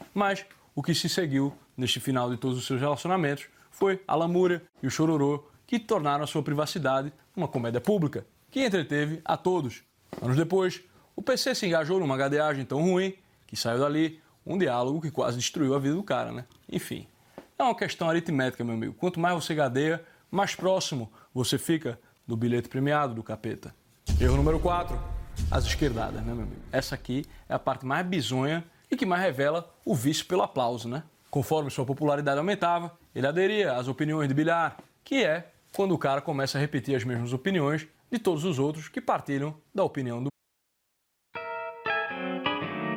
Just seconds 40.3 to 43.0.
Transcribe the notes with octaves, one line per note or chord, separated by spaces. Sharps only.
A#4 E5
A4 E5 G#5
F#3 C4
D4 G#4 G#5 B5
D#3 F#3 A3 A#3 D#4